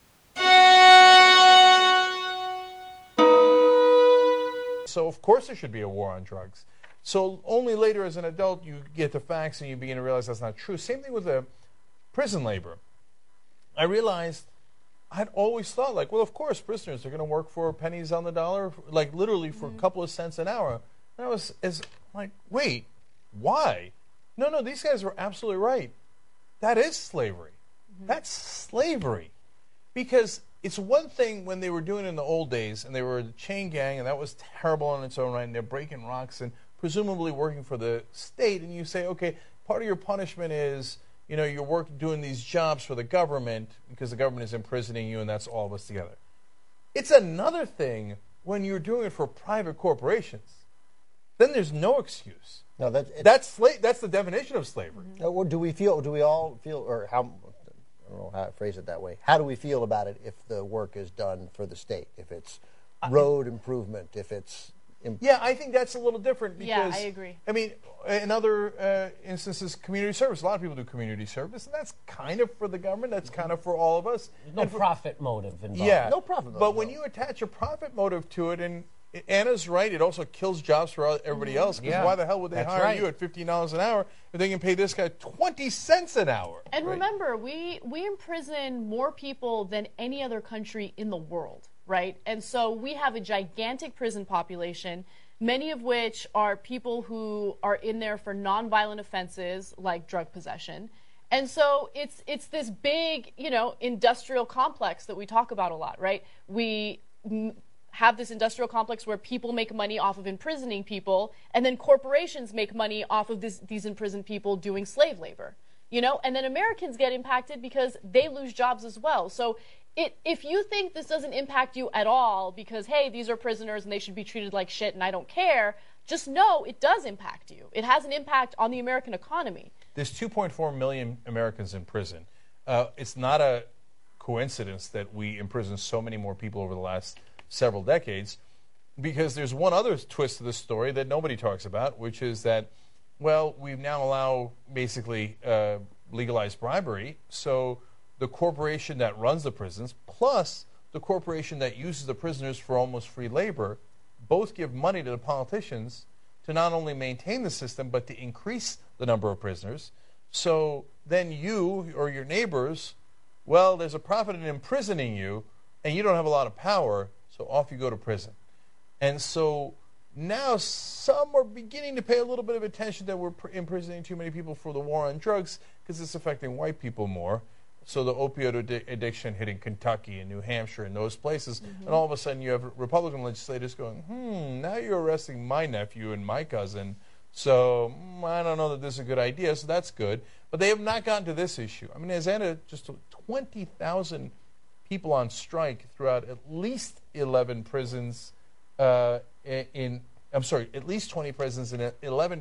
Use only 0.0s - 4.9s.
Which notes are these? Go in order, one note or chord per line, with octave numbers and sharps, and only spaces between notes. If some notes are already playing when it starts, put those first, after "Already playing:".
F#4 F#5
D#4 B4